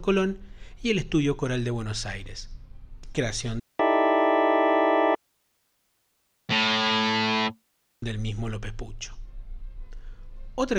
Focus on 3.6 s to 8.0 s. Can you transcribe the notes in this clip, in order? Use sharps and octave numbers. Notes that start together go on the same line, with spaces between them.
D#4 E4 G4 A4 D5 E5
A2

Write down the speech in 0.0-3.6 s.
Colón y el Estudio Coral de Buenos Aires, creación